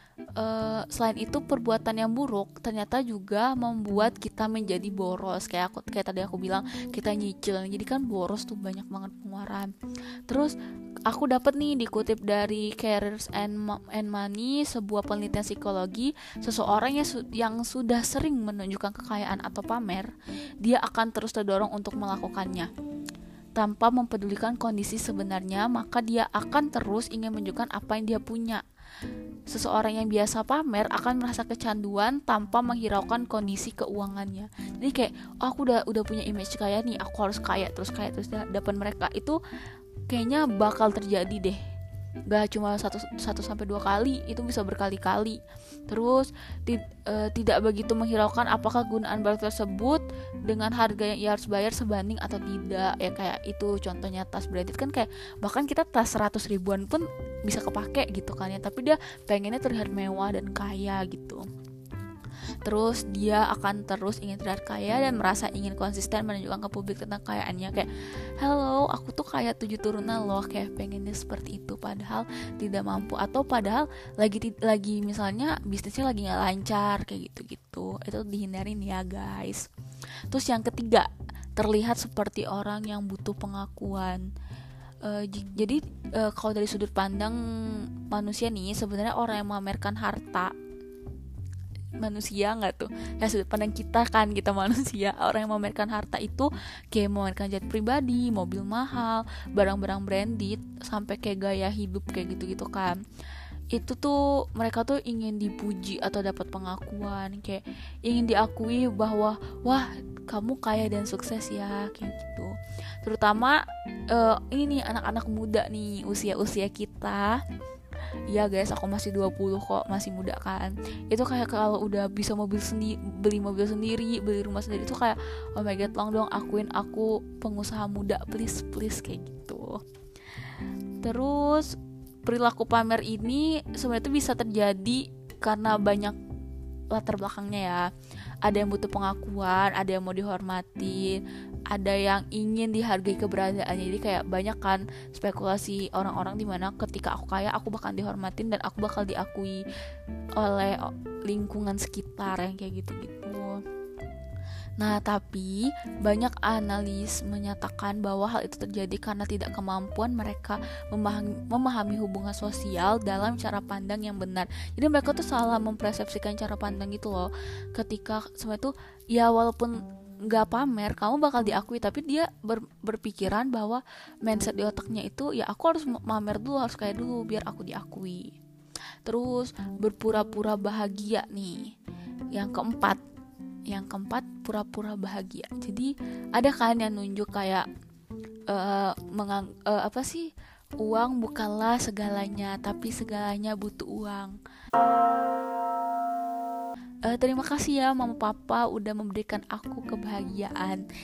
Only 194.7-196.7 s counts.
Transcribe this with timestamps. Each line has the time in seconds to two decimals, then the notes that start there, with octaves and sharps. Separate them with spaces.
194.73 A#3 C4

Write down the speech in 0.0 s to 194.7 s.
uh, selain itu perbuatan yang buruk ternyata juga membuat kita menjadi boros. Kayak aku kayak tadi aku bilang kita nyicil. Jadi kan boros tuh banyak banget pengeluaran. Terus aku dapat nih dikutip dari Careers and and Money sebuah penelitian psikologi seseorang yang su yang sudah sering menunjukkan kekayaan atau pamer dia akan terus terdorong untuk melakukannya. Tanpa mempedulikan kondisi sebenarnya maka dia akan terus ingin menunjukkan apa yang dia punya seseorang yang biasa pamer akan merasa kecanduan tanpa menghiraukan kondisi keuangannya. Jadi kayak oh, aku udah udah punya image kaya nih, aku harus kaya terus kaya terus dapat mereka. Itu kayaknya bakal terjadi deh. Gak cuma satu satu sampai dua kali itu bisa berkali-kali. Terus ti, e, tidak begitu menghiraukan apakah gunaan barang tersebut dengan harga yang ia harus bayar sebanding atau tidak ya kayak itu contohnya tas branded kan kayak bahkan kita tas 100 ribuan pun bisa kepake gitu kan ya tapi dia pengennya terlihat mewah dan kaya gitu. Terus dia akan terus ingin terlihat kaya dan merasa ingin konsisten menunjukkan ke publik tentang kekayaannya kayak hello aku tuh kaya tujuh turunan loh kayak pengennya seperti itu padahal tidak mampu. Atau padahal lagi lagi misalnya bisnisnya lagi nggak lancar kayak gitu gitu itu dihindarin ya guys terus yang ketiga terlihat seperti orang yang butuh pengakuan. Uh, jadi uh, kalau dari sudut pandang manusia nih sebenarnya orang yang memamerkan harta manusia nggak tuh? Ya sudut pandang kita kan kita manusia. Orang yang memamerkan harta itu kayak memamerkan jet pribadi mobil mahal barang-barang branded sampai kayak gaya hidup kayak gitu-gitu kan itu tuh mereka tuh ingin dipuji atau dapat pengakuan. Kayak ingin diakui bahwa wah kamu kaya dan sukses ya kayak gitu. Terutama uh, ini nih anak-anak muda nih usia-usia kita. Iya guys aku masih 20 kok masih muda kan. Itu kayak kalau udah bisa mobil sendiri beli mobil sendiri beli rumah sendiri itu kayak oh my god tolong dong akuin aku pengusaha muda please please kayak gitu. Terus perilaku pamer ini sebenarnya itu bisa terjadi karena banyak latar belakangnya ya. Ada yang butuh pengakuan ada yang mau dihormati ada yang ingin dihargai keberadaannya. Jadi kayak banyak kan spekulasi orang-orang di mana ketika aku kaya aku bakal dihormatin dan aku bakal diakui oleh lingkungan sekitar yang kayak gitu-gitu Nah, tapi banyak analis menyatakan bahwa hal itu terjadi karena tidak kemampuan mereka memahami, hubungan sosial dalam cara pandang yang benar. Jadi mereka tuh salah mempersepsikan cara pandang itu loh. Ketika semua itu ya walaupun nggak pamer kamu bakal diakui tapi dia ber, berpikiran bahwa mindset di otaknya itu ya aku harus pamer dulu harus kayak dulu biar aku diakui terus berpura-pura bahagia nih yang keempat yang keempat pura-pura bahagia. Jadi ada kan yang nunjuk kayak uh, mengang uh, apa sih? Uang bukanlah segalanya tapi segalanya butuh uang.